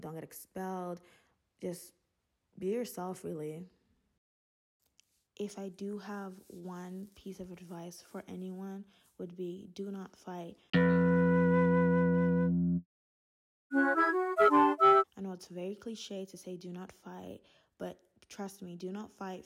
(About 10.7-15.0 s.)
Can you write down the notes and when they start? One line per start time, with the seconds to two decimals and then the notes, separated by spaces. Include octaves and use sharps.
10.74 F2 B4
13.72 C#4 F4 F#6
13.96 E4 G#4 E6 G#6
14.11 F#4
14.38 G#4 E5 E6 F6
14.51 D4 G4 A5 C6
14.79 G4 E5 E6